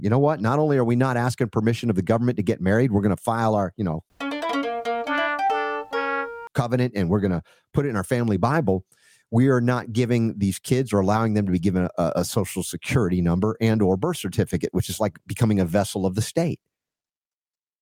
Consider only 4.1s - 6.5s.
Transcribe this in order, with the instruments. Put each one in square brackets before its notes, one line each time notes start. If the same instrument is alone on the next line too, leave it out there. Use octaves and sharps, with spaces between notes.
[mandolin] C#4
D4
E4
A#3
C#4
A#3
A#3
[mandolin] C#4 [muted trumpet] D4
[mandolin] E4
G4
[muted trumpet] D4 [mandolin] A4
[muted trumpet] C#4 [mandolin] A#4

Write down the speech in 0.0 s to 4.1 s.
you know what? Not only are we not asking permission of the government to get married, we're going to file our, you know,